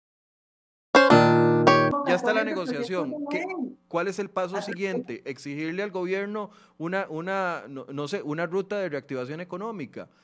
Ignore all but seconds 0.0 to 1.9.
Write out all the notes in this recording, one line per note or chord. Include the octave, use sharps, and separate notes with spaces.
C#4 C5
A#2 D#3 D4
G4 C#5